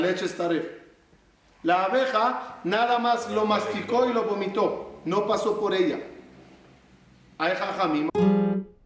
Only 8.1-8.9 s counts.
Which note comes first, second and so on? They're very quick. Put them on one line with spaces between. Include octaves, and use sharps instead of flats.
G#4 F3 G3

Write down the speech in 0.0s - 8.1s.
leche es taref. La abeja nada más lo masticó y lo vomitó, no pasó por ella. Hay jajamim